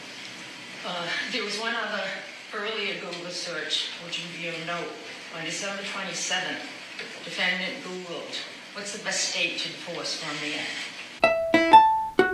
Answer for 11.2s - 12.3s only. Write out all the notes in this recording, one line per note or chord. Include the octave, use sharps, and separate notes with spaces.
E5
E4
A5
F#4